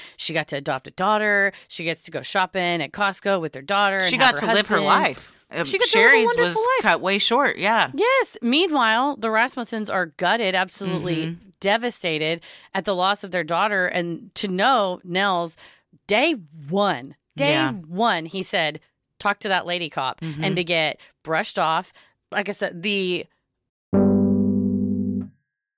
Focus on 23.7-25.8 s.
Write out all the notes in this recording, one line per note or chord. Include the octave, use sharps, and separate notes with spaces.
G2 G3 G#3 B3